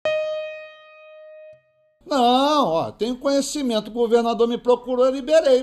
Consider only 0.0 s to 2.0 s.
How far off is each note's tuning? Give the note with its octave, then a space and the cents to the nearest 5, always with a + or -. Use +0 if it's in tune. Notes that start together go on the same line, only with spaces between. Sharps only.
D#5 -10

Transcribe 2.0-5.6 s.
Não, ó, tenho conhecimento. O governador me procurou, eu liberei.